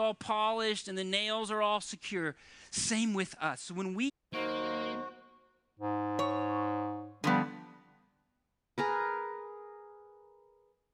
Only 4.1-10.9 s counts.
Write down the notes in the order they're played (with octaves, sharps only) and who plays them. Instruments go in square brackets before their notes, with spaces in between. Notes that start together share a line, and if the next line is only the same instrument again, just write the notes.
[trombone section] D#2 F#3 D#4 [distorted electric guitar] A#3 [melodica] F#4 [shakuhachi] C5
[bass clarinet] G#2
[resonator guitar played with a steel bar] C#5
[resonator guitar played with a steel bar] D3 F3 B3 [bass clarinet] G3
[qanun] G#4 A#4 B4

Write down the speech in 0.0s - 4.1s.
all polished and the nails are all secure. Same with us. So when we